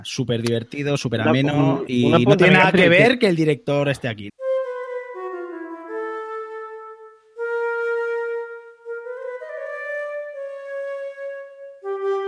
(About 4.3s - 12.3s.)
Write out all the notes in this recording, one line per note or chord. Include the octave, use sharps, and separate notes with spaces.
C5
B4
C5
B4
F#4
F4
E4
E4
A4
A#4
A#4
B4
C5
B4
D#5
D5
C#5
D5
C#5
G4
G4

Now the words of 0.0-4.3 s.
súper divertido, súper ameno. y una no tiene nada que- ver que el director esté aquí.